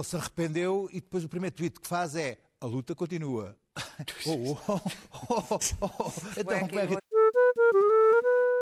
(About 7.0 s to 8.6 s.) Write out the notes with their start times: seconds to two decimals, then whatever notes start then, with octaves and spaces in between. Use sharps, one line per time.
7.13 A4
7.35 B4
7.57 A#4
7.73 G4
7.82 G#4
7.90 A4
8.13 A#4
8.23 B4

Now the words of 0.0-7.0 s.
ele se arrependeu e depois o primeiro tweet que faz é a luta continua. Oh, oh, oh, oh, oh. Então, como é, que,